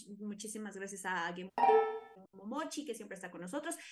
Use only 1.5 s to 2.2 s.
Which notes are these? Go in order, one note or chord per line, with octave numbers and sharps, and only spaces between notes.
A#5
G5
A4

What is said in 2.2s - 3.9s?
Momochi, que siempre está con nosotros,